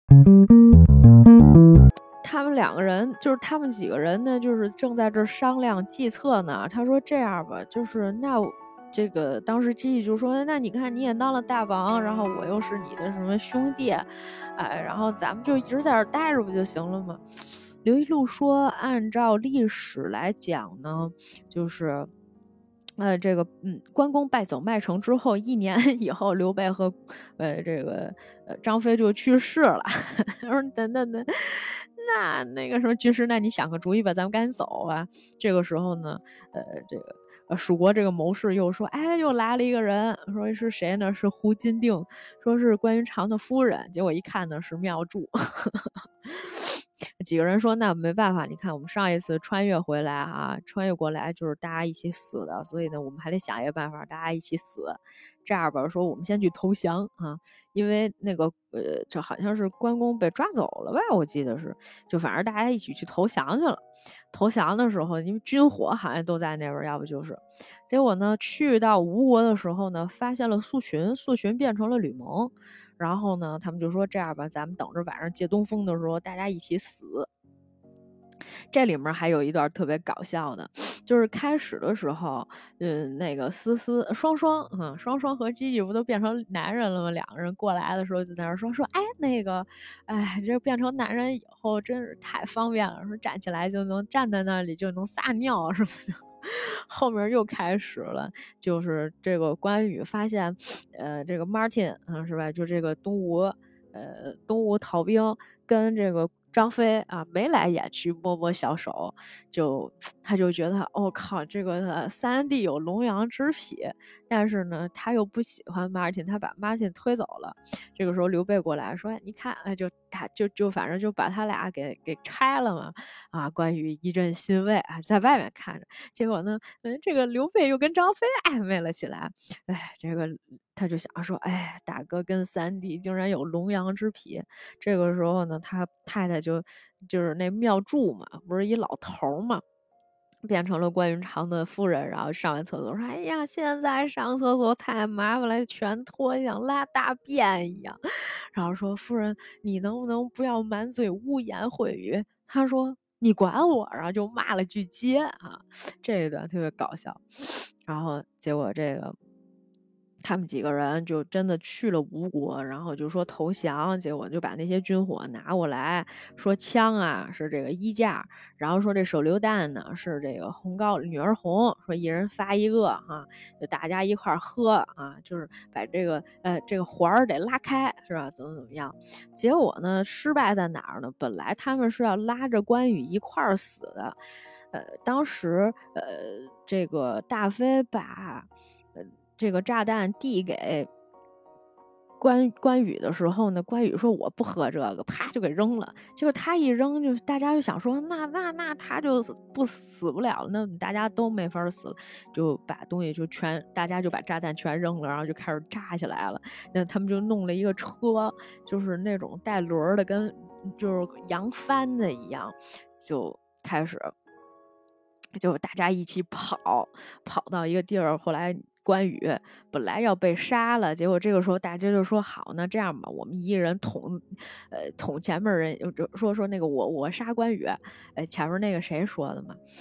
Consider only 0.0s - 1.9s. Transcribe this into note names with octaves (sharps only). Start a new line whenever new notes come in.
C#3
G3
A#3
E2
C#2
A#2
A#3
D2
E3
C2